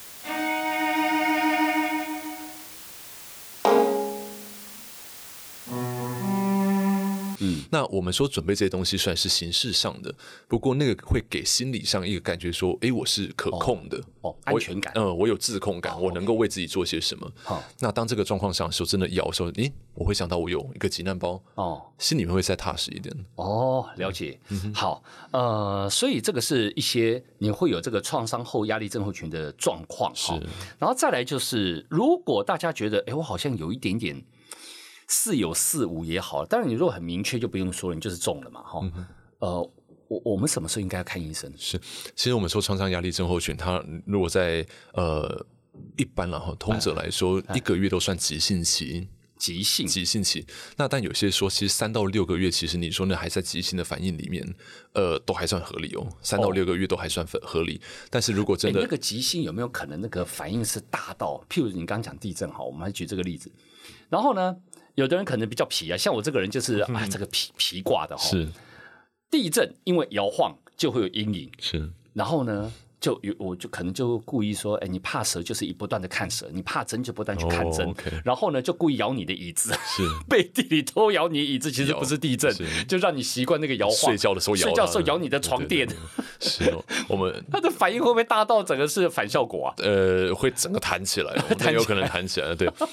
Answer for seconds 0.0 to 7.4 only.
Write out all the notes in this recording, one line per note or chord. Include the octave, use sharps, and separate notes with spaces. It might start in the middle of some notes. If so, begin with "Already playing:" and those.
D#4 F#5
G#3 A#3 C#4
B2
G3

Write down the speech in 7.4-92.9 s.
嗯，那我们说准备这些东西虽然是形式上的，不过那个会给心理上一个感觉说，哎，我是可控的哦，哦，安全感。嗯、呃，我有自控感，哦、我能够为自己做些什么。好、哦，那当这个状况上的时候，真的摇的时候，诶，我会想到我有一个急难包哦，心里面会再踏实一点。哦，了解。嗯、好，呃，所以这个是一些你会有这个创伤后压力症候群的状况。是，然后再来就是，如果大家觉得，哎，我好像有一点点。似有似无也好，当然你如果很明确就不用说了，你就是中了嘛，哈、嗯。呃，我我们什么时候应该要看医生？是，其实我们说创伤压力症候群，它如果在呃一般然后通则来说，一个月都算急性期，急性急性期。那但有些说，其实三到六个月，其实你说那还在急性的反应里面，呃，都还算合理哦。三到六个月都还算合理。哦、但是如果真的那个急性有没有可能那个反应是大到，譬如你刚刚讲地震，哈，我们来举这个例子，然后呢？有的人可能比较皮啊，像我这个人就是啊，这个皮皮挂的哈。是地震，因为摇晃就会有阴影。是，然后呢？就有我就可能就故意说，哎，你怕蛇就是一不断的看蛇，你怕针就不断去看针，oh. 然后呢就故意摇你的椅子，是。背地里偷摇你椅子，其实不是地震，就让你习惯那个摇晃。睡觉的时候摇，睡觉的时候摇你的床垫。对对。对是哦，我们 他的反应会不会大到整个是反效果啊？呃，会整个弹起来， 很有可能弹起来。对，